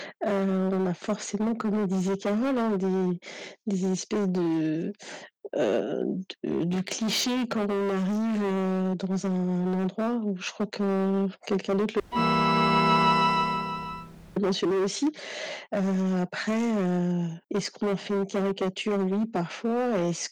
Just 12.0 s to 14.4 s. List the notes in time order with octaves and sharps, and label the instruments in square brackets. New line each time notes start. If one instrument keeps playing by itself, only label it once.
[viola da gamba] E3 G3 A#3 [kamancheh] B5 E6